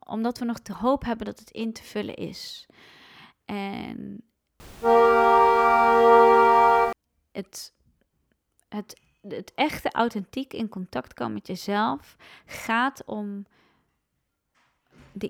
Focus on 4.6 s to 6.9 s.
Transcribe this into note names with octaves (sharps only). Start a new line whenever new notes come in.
A#3 G4 A#4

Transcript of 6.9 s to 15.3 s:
het, het, het echte authentiek in contact komen met jezelf gaat om de